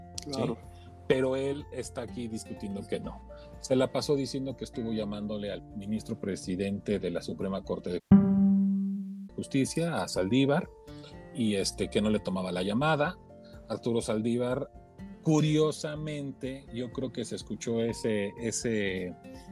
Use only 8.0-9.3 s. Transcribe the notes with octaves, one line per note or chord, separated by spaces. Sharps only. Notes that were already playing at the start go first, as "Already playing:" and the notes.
G3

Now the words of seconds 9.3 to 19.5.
Justicia, a Saldívar, y este, que no le tomaba la llamada. Arturo Saldívar curiosamente, yo creo que se escuchó ese, ese,